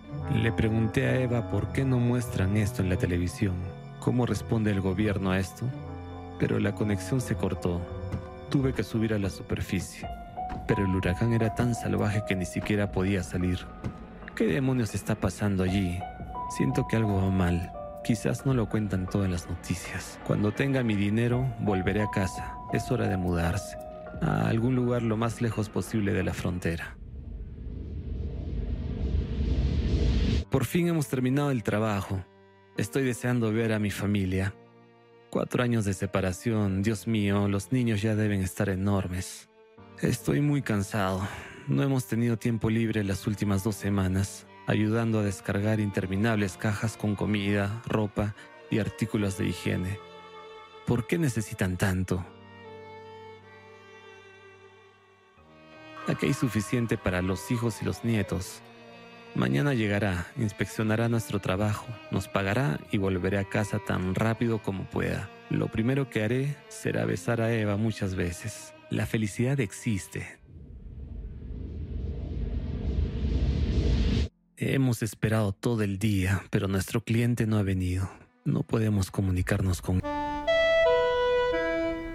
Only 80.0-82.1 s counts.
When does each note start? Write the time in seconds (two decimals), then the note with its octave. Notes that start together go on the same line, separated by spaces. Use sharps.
80.04 D4
80.47 E5
80.86 B4
81.53 E4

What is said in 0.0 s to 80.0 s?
Le pregunté a Eva por qué no muestran esto en la televisión, cómo responde el gobierno a esto, pero la conexión se cortó. Tuve que subir a la superficie, pero el huracán era tan salvaje que ni siquiera podía salir. ¿Qué demonios está pasando allí? Siento que algo va mal. Quizás no lo cuentan todo en las noticias. Cuando tenga mi dinero, volveré a casa. Es hora de mudarse a algún lugar lo más lejos posible de la frontera. Por fin hemos terminado el trabajo. Estoy deseando ver a mi familia. Cuatro años de separación, Dios mío, los niños ya deben estar enormes. Estoy muy cansado. No hemos tenido tiempo libre las últimas dos semanas, ayudando a descargar interminables cajas con comida, ropa y artículos de higiene. ¿Por qué necesitan tanto? Aquí hay suficiente para los hijos y los nietos. Mañana llegará, inspeccionará nuestro trabajo, nos pagará y volveré a casa tan rápido como pueda. Lo primero que haré será besar a Eva muchas veces. La felicidad existe. Hemos esperado todo el día, pero nuestro cliente no ha venido. No podemos comunicarnos con